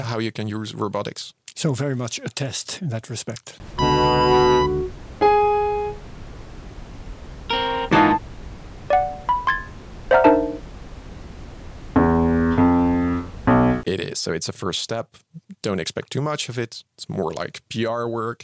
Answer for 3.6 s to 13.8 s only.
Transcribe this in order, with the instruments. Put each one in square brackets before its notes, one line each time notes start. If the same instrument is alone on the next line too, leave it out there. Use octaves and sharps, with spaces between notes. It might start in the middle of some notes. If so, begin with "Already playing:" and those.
[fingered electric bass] C#2 D3 [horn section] B2 [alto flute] F#4 [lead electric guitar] B5
[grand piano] G#4 G#5
[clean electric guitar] C4 A#4
[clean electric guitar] G#2 A#3 B3 [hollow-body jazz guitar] E3 D#4 F4 [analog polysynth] A5
[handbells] D5 F#5
B5
C6 G#6 A6
C5 D5 E5 F#5 A#5 F6
D4 D#4 A#4 C5 E5 A5
[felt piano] E2
F2
B1